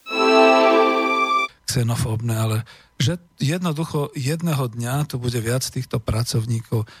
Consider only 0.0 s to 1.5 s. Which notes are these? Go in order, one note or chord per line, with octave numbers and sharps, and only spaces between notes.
A3 C4 E4 G4 E6
D6